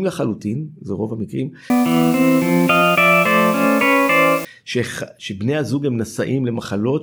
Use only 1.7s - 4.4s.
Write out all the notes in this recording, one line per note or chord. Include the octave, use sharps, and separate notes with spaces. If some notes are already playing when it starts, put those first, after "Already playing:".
Already playing: B3 D5
E3
C4
F3
F3 D#5 F5
F3 D5 E5
A3 C5 D5
C#4
C#4 B4 C#5
E3 C5 D5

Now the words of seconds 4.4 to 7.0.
ש, שבני הזוג הם נשאים למחלות